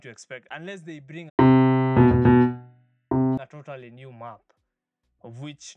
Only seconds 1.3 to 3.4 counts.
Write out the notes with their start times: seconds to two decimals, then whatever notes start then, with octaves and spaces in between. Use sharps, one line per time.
1.39 C3
1.97 B2
2.11 B2
2.25 B2
3.11 C3